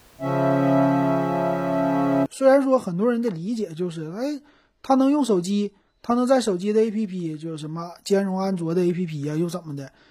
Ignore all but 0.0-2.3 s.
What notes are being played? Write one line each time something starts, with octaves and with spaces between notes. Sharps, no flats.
C#3 F3 C#4 E5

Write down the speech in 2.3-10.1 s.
虽然说很多人的理解就是，哎，它能用手机，它能在手机的 APP 就是什么兼容安卓的 APP 呀，又怎么的